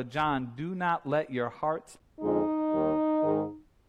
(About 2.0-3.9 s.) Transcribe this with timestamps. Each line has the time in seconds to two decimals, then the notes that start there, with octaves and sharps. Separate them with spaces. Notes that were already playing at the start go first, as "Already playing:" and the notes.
2.21 F2 D3 F3 G#3 D#4
2.72 D#2 D#3 G3
3.23 G#2 D#3 G#3